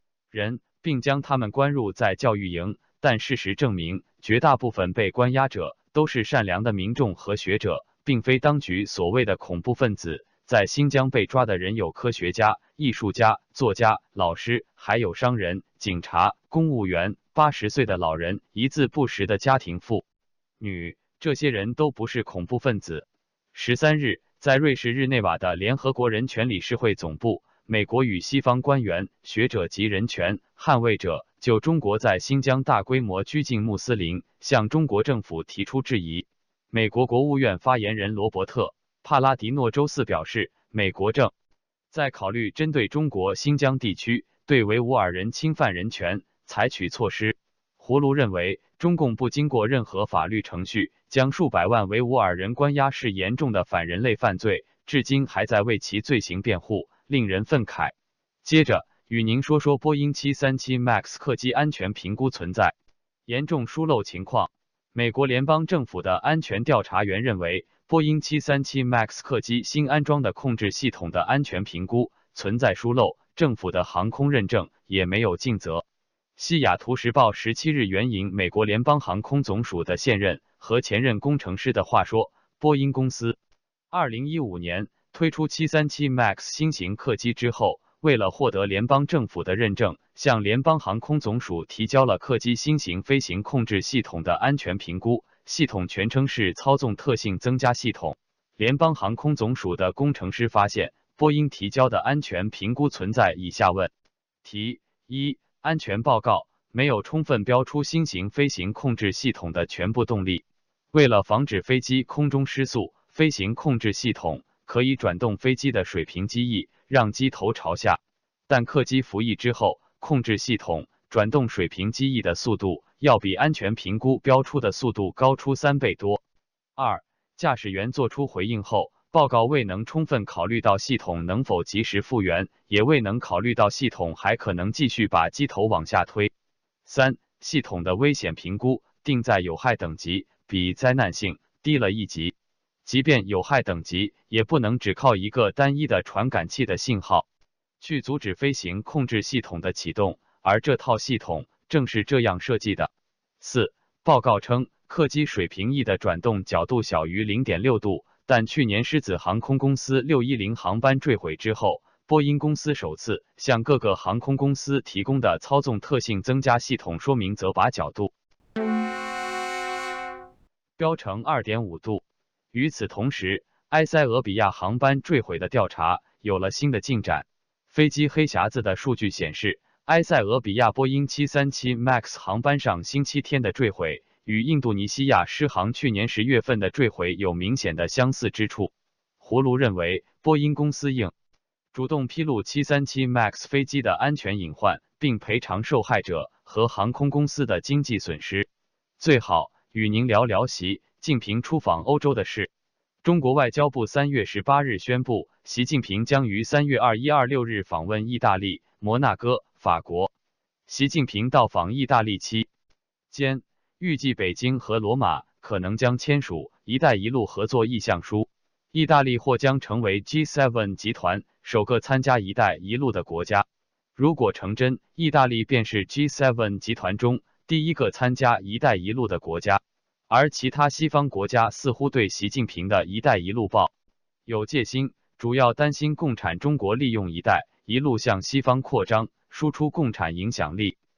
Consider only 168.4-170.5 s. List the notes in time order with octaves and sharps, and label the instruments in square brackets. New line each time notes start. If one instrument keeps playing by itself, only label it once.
[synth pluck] A3 [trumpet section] C4 F#4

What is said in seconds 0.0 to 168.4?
人，并将他们关入在教育营。”但事实证明，绝大部分被关押者都是善良的民众和学者，并非当局所谓的恐怖分子。在新疆被抓的人有科学家、艺术家、作家、老师，还有商人、警察、公务员、八十岁的老人、一字不识的家庭妇女，这些人都不是恐怖分子。十三日，在瑞士日内瓦的联合国人权理事会总部。美国与西方官员、学者及人权捍卫者就中国在新疆大规模拘禁穆斯林，向中国政府提出质疑。美国国务院发言人罗伯特·帕拉迪诺周四表示，美国正在考虑针对中国新疆地区对维吾尔人侵犯人权采取措施。胡卢认为，中共不经过任何法律程序将数百万维吾尔人关押是严重的反人类犯罪，至今还在为其罪行辩护。令人愤慨。接着与您说说波音七三七 MAX 客机安全评估存在 严重疏漏情况。美国联邦政府的安全调查员认为，波音七三七 MAX 客机新安装的控制系统的安全评估存在疏漏，政府的航空认证也没有尽责。西雅图时报十七日援引美国联邦航空总署的现任和前任工程师的话说，波音公司二零一五年。推出737 MAX 新型客机之后，为了获得联邦政府的认证，向联邦航空总署提交了客机新型飞行控制系统的安全评估。系统全称是操纵特性增加系统。联邦航空总署的工程师发现，波音提交的安全评估存在以下问题：一、安全报告没有充分标出新型飞行控制系统的全部动力。为了防止飞机空中失速，飞行控制系统。可以转动飞机的水平机翼，让机头朝下。但客机服役之后，控制系统转动水平机翼的速度要比安全评估标出的速度高出三倍多。二、驾驶员做出回应后，报告未能充分考虑到系统能否及时复原，也未能考虑到系统还可能继续把机头往下推。三、系统的危险评估定在有害等级，比灾难性低了一级。即便有害等级，也不能只靠一个单一的传感器的信号去阻止飞行控制系统的启动，而这套系统正是这样设计的。四报告称，客机水平翼的转动角度小于零点六度，但去年狮子航空公司六一零航班坠毁之后，波音公司首次向各个航空公司提供的操纵特性增加系统说明则把角度